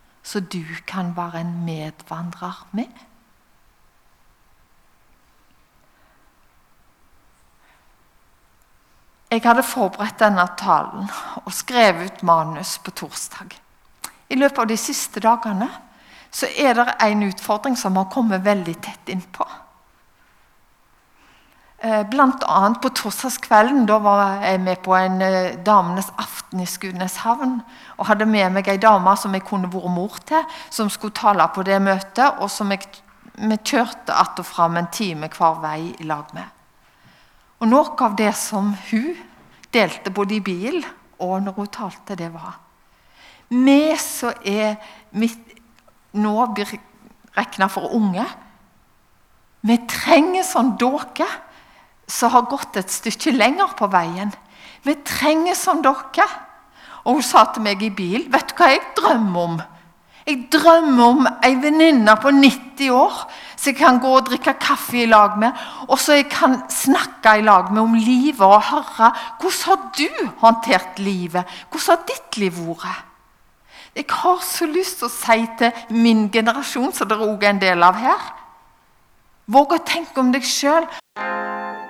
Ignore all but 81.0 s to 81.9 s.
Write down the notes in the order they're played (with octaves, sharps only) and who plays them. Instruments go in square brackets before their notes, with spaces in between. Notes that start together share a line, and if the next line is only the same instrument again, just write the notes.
[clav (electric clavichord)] G#3 C4 F4 [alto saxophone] A5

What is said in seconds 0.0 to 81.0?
så du kan være en medvandrer med? Jeg hadde forberedt denne talen og skrevet ut manus på torsdag. I løpet av de siste dagene så er det en utfordring som har kommet veldig tett innpå. Bl.a. blant annet på torsdagskvelden da var jeg med på en eh, damenes aften i Skudeneshavn. Og hadde med meg ei dame som jeg kunne vært mor til, som skulle tale på det møtet. Og som jeg, vi kjørte att og fram en time hver vei i lag med. Og Noe av det som hun delte både i bil og når hun talte, det var Vi som er midt, nå blir regna for unge, vi trenger sånn dere som har gått et stykke lenger på veien. Vi trenger sånn dere. Og hun sa til meg i bil Vet du hva jeg drømmer om? Jeg drømmer om ei venninne på 90 år som jeg kan gå og drikke kaffe i lag med, og så jeg kan snakke i lag med om livet og høre hvordan har du håndtert livet? Hvordan har ditt liv vært? Jeg har så lyst til å si til min generasjon, som dere òg er en del av her Våg å tenke om deg sjøl